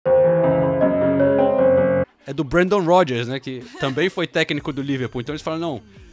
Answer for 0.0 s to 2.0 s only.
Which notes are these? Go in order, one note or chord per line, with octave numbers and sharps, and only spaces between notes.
D#2 C5
E3
C#2
C#2
F#2 D#5
C#3
G#3 C#5
C4
F#1 C5
F#1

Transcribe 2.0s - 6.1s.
é do Brandon Rodgers, né? Que também foi técnico do Liverpool. Então eles falam, não,